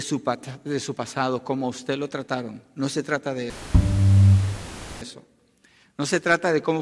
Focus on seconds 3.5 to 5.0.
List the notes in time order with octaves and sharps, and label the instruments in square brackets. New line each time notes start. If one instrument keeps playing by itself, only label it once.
[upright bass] G2